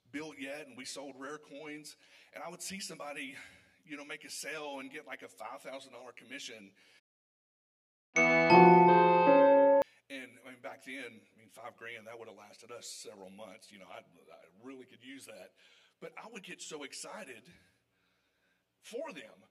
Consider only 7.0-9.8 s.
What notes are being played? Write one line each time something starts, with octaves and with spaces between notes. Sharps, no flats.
E3 B3 C#7
F3 F#4 A5
G#4 C5
C#4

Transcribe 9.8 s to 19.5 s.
And I mean, back then, I mean, five grand, that would have lasted us several months. You know, I, I really could use that. But I would get so excited for them